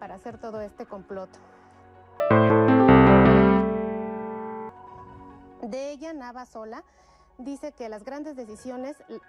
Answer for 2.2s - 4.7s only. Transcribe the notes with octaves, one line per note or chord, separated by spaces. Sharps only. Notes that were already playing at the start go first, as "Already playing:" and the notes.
Already playing: D5 E5
A2 C5
A2 A4
C4 A4
G4
C2 A4
G3 C4
G3 A3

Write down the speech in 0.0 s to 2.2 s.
para hacer todo este complot.